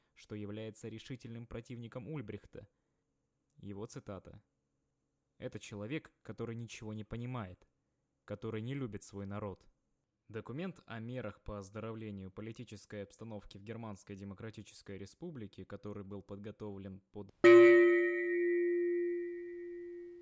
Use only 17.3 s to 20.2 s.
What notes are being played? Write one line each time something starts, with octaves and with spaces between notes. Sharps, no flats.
F4 A#6 B6 C#7 D7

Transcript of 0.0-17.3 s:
что является решительным противником Ульбрихта. Его цитата. «Это человек, который ничего не понимает, который не любит свой народ». Документ о мерах по оздоровлению политической обстановки в Германской Демократической Республике, который был подготовлен под